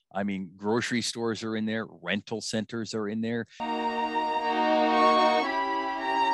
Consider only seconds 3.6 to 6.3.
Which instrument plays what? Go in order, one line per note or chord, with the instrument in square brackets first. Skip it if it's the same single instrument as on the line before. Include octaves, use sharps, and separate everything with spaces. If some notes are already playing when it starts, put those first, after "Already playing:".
Already playing: [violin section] A#3 D#4 F#4 A#5
A#3 D#4 F#4
C#6
C#4 E4 G4 B5
A#5